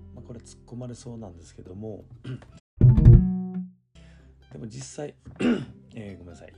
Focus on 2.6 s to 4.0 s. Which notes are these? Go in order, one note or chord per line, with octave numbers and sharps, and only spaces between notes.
B2
A3
D#3
A#2
F#3